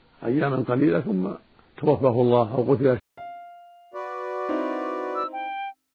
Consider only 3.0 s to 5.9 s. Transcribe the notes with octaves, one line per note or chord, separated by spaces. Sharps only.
F5
F#4 B4 D5
C4 D#4 E4
E6
G5